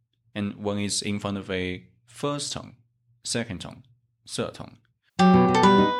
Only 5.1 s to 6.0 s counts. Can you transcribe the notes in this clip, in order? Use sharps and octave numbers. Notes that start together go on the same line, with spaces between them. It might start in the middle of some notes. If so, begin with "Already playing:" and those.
F#3 G4
B2
B2
A4
G3 B4
D#4